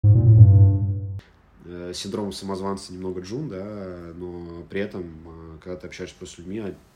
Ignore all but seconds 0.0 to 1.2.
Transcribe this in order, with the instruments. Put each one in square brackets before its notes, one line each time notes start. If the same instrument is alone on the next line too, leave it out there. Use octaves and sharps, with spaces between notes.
[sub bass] G#2
A#2
A2
G2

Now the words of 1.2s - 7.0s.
э, синдром самозванца немного джун, да, но при этом, э, когда ты общаешься просто с людьми, а-